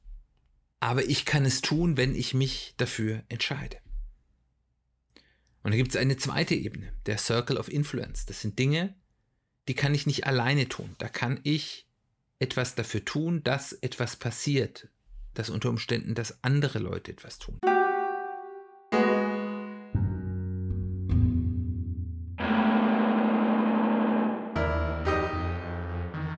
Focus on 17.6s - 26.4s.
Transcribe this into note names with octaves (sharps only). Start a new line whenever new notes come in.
F#4 G4
G#3 B3 F#4
F#2
C#4
E2 A2
C#2 A2
D#2 D4 E4 A#4
F2 D#4 G4 D#5
F2
D#3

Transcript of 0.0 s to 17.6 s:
Aber ich kann es tun, wenn ich mich dafür entscheide. Und da gibt es eine zweite Ebene, der Circle of Influence. Das sind Dinge, die kann ich nicht alleine tun. Da kann ich etwas dafür tun, dass etwas passiert, dass unter Umständen, dass andere Leute etwas tun.